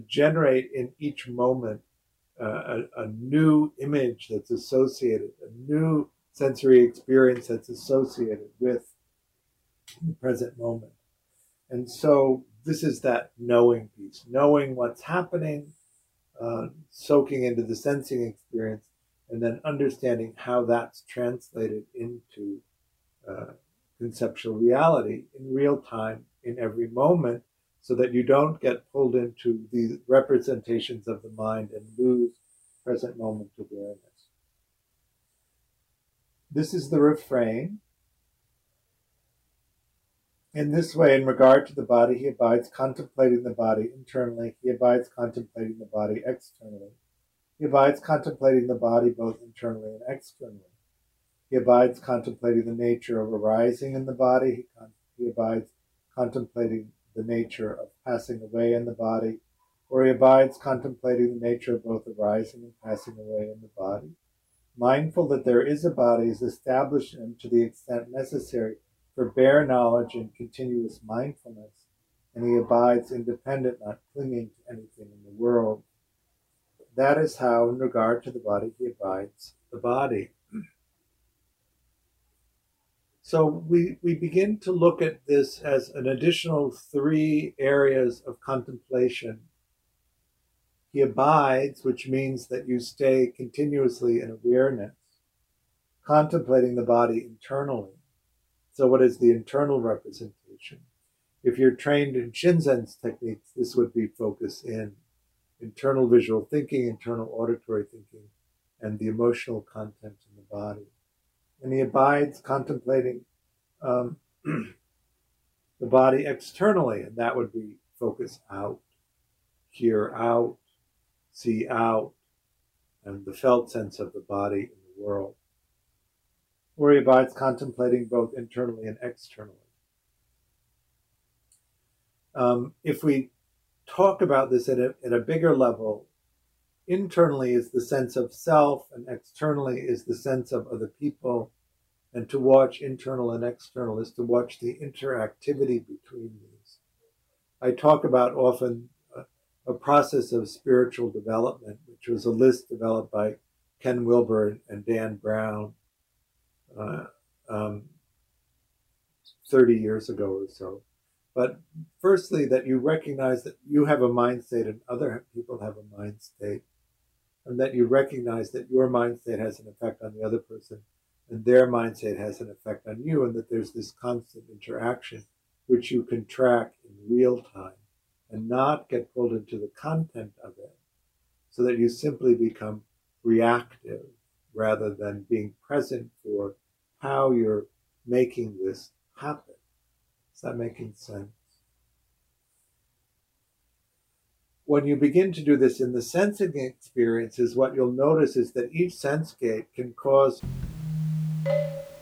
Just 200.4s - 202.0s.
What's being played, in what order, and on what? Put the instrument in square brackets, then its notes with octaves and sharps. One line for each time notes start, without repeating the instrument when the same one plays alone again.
[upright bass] F1
D#3
[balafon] C#5 D5